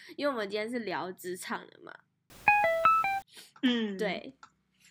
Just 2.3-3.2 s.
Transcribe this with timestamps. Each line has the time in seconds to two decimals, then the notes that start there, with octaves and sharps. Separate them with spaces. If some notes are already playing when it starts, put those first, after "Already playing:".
2.48 G#5
2.64 E5
2.85 E6
3.04 G5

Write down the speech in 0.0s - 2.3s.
因为我们今天是聊职场的嘛。